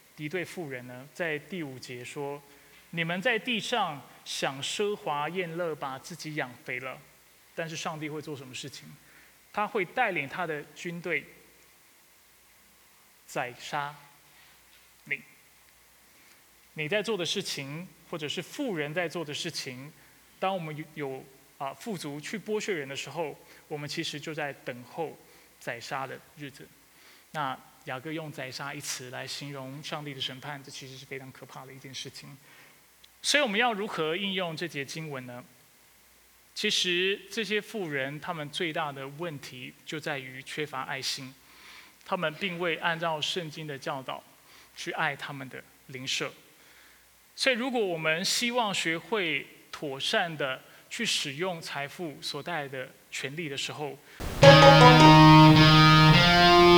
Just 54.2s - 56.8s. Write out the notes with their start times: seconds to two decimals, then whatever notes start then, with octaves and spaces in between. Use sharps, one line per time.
54.43 D#3 C#4
54.62 C#4
54.81 B3
55.00 D#4
55.56 D#3
56.13 F3